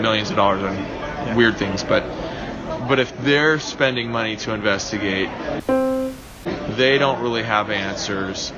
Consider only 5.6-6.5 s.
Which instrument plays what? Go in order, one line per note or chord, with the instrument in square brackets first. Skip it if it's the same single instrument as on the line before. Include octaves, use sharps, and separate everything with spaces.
[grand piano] C4